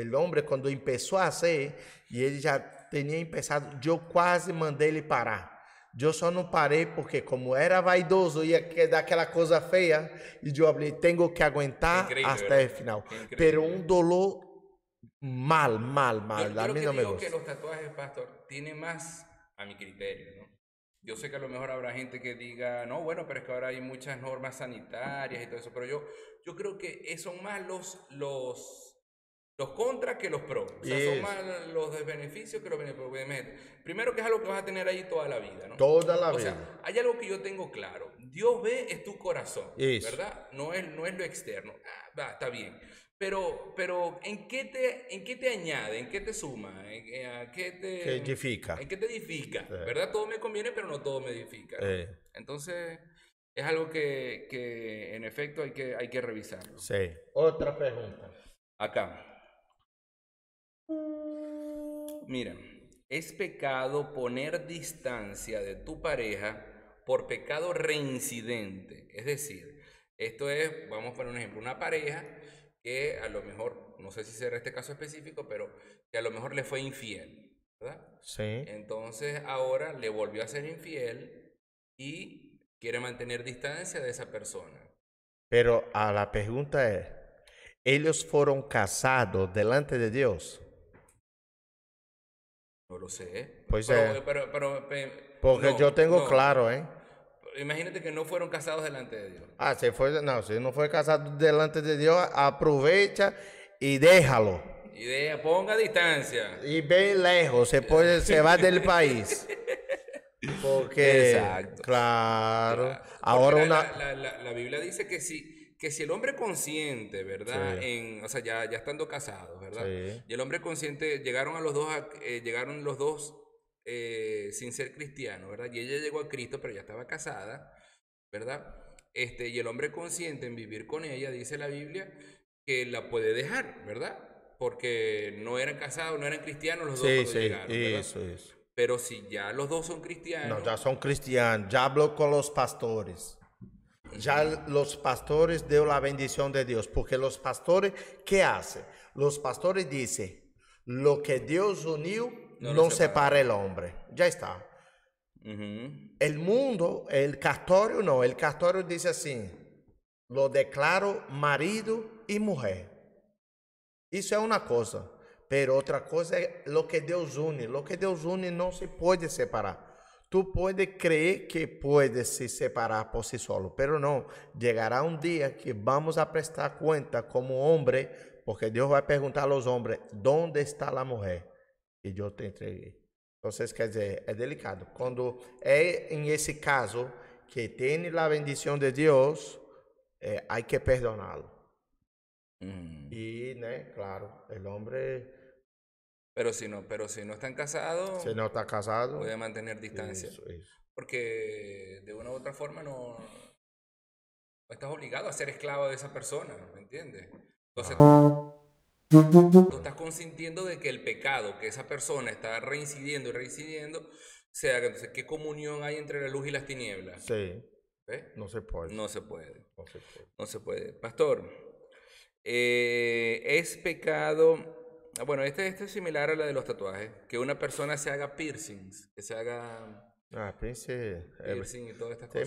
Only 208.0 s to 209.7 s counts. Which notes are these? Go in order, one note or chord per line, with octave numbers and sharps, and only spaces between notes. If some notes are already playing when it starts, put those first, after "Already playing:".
Already playing: D3
D#3
F3
F#3